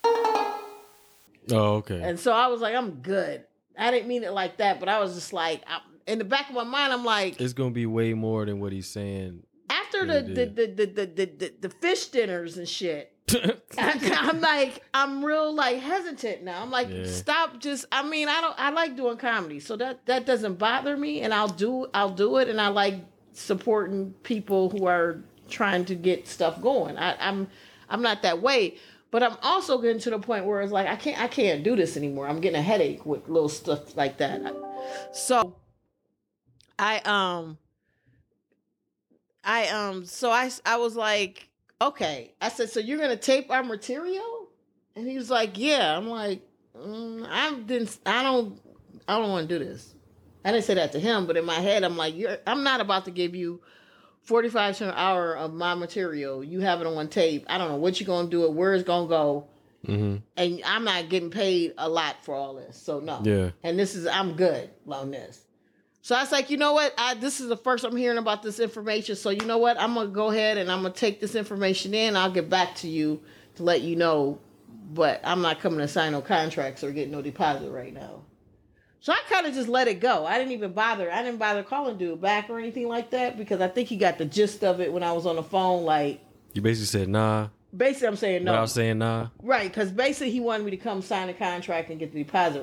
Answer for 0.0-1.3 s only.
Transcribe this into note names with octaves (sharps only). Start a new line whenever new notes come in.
A#4
A#4
A4
G#4